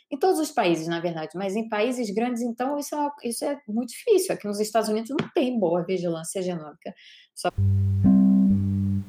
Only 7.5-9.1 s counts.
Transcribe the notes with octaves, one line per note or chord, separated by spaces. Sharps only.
G2
G3 C4
G2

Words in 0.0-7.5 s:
em todos os países, na verdade, mas em países grandes, então, isso é, isso é muito difícil. Aqui nos Estados Unidos não tem boa vigilância genômica, só